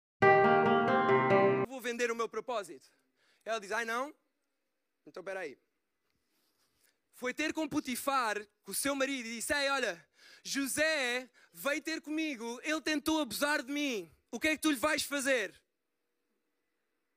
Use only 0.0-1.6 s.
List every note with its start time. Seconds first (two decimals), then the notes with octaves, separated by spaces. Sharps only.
0.22 D#3 G4
0.44 A#3
0.65 A#3
0.88 C4
1.09 C3
1.30 G3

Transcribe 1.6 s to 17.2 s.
vou vender o meu propósito. Ela diz: Ai não? Então espera aí. Foi ter com Potifar, com o seu marido, e disse: Ei, olha, José veio ter comigo, ele tentou abusar de mim. O que é que tu lhe vais fazer?